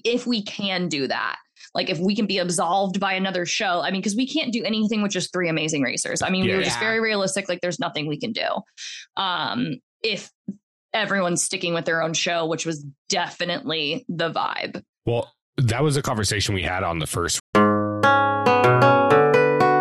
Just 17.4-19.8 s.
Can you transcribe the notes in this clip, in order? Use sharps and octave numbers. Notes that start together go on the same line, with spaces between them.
G#2
C#4
B3
B2
C#4
D3
B4
F#4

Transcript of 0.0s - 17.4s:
if we can do that. Like if we can be absolved by another show, I mean, because we can't do anything with just three amazing racers. I mean, we Yeah. were just very realistic. Like there's nothing we can do. Um, if everyone's sticking with their own show, which was definitely the vibe. Well, that was a conversation we had on the first